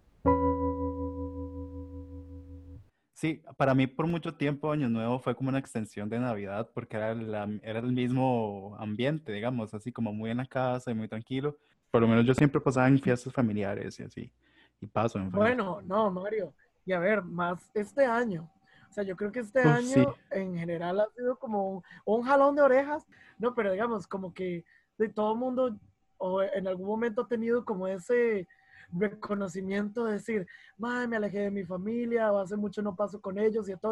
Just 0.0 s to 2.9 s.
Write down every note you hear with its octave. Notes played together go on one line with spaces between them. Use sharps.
E2 C#4 B4 B5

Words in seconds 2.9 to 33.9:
Sí, para mí por mucho tiempo Año Nuevo fue como una extensión de Navidad porque era, era el mismo ambiente, digamos, así como muy en la casa y muy tranquilo. Por lo menos yo siempre pasaba en fiestas familiares y así, y paso en Bueno, no, Mario, y a ver, más este año. O sea, yo creo que este año en general ha sido como un, jalón de orejas, no, pero digamos, como que de todo el mundo o en algún momento ha tenido como ese reconocimiento de decir, madre, me alejé de mi familia, o hace mucho no paso con ellos y todo.